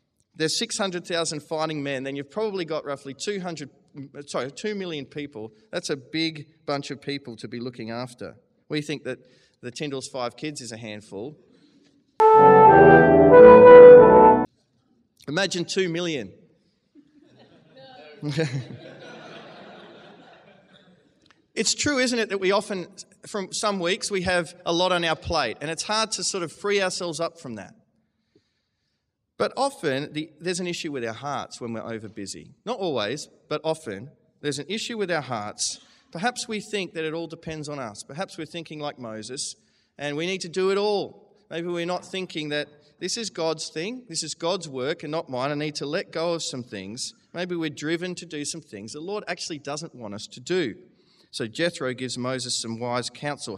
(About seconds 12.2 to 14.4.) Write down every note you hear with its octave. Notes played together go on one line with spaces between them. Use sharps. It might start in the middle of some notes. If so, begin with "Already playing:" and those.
Already playing: A4
F#2 C#3 G3 B3
E2 C#3 E3 G4
E2 D3 A3
A2 F#3 A3 B4
E2 D3 G3 B3 B4
B1 B2 F#3 A3 A4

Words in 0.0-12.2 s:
There's 600,000 fighting men, then you've probably got roughly 200, sorry, 2 million people. That's a big bunch of people to be looking after. We think that the Tyndall's five kids is a handful.